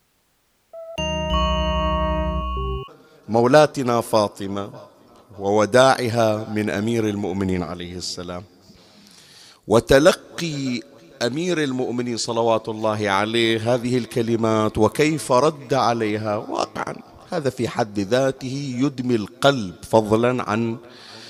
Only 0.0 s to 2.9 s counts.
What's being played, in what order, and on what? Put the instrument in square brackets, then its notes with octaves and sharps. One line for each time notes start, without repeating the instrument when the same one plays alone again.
[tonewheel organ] E5
[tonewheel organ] D2 D#3 F#3 [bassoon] D#4 [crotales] F7
[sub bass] B1 [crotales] C#6 F#7
[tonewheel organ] C3 G4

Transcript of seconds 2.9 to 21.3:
مولاتنا فاطمة ووداعها من أمير المؤمنين عليه السلام. وتلقي أمير المؤمنين صلوات الله عليه هذه الكلمات وكيف رد عليها واقعا. هذا في حد ذاته يدمي القلب فضلا عن